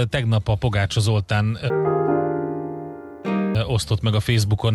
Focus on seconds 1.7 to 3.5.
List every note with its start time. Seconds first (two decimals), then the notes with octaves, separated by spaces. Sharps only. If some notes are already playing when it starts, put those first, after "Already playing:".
Already playing: D#3 A#3 D#4 G4 A#4
1.85 F4 G#4
2.08 D4 F4
3.25 G3 A#3 D#4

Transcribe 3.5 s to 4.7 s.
osztott meg a Facebookon